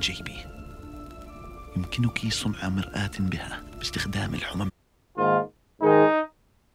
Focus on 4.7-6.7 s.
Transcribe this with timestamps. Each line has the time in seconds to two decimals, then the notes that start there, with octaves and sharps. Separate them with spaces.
5.17 G#2 D#3 A#3 F4
5.82 G#2 D#3 G#3 D#4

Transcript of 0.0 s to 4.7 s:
جيبي. يمكنك صنع مرآة بها باستخدام الحمم